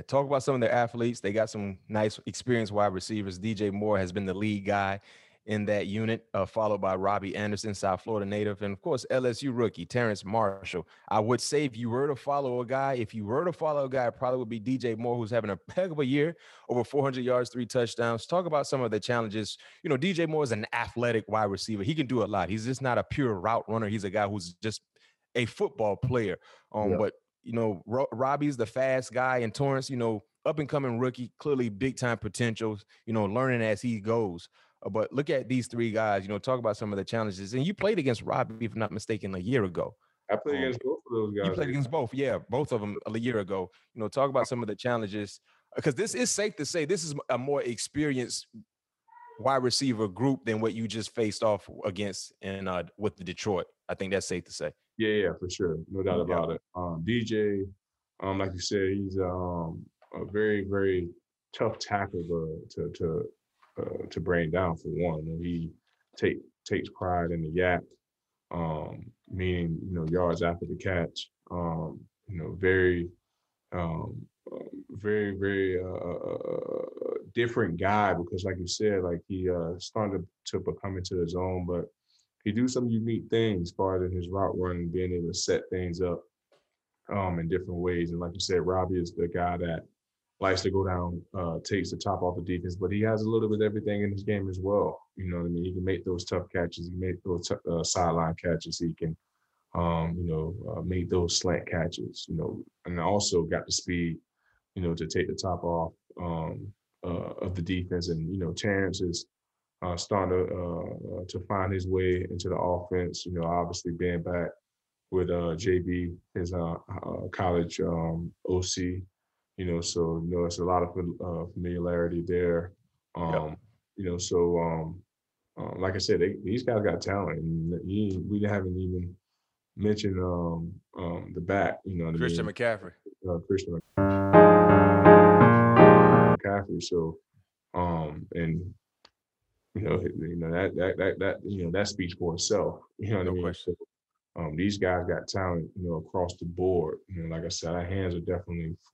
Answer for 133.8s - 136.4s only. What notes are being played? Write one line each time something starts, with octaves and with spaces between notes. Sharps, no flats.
G2
F3 G#3 D#4 G#4
G2
F3 G#3 D#4 G#4
A#2
F3 G#3 D#4 G4
A#2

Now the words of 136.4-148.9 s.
McCaffrey. So, um, and you know, you know that that that that you know that speaks for itself. You know what no I mean? Question. So, um, these guys got talent, you know, across the board. You know, like I said, our hands are definitely